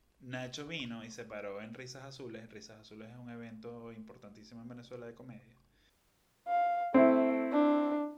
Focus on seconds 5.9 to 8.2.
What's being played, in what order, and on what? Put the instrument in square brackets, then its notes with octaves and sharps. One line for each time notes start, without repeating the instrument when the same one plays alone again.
[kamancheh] F5
[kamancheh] A3 [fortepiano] C4 E4
[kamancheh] D4